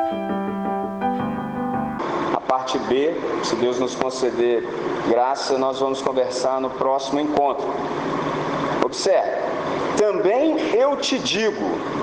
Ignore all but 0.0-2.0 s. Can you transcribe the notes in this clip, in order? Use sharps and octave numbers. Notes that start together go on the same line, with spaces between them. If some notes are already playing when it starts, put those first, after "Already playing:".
Already playing: E4 G5
G3
G3
G3
G3
G3
B3 G5
D2
D2
B3
D2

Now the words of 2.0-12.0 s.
A parte B, se Deus nos conceder graça, nós vamos conversar no próximo encontro. Observe, também eu te digo,